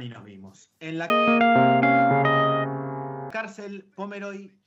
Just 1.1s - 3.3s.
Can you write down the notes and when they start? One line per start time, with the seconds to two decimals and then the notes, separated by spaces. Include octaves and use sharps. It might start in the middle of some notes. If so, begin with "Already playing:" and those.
Already playing: A#3 G#4 D#5
1.27 A#3
1.41 F5
1.55 C3
1.82 C#4 F5
2.11 C#3
2.25 D#5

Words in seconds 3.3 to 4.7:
cárcel, Pomeroy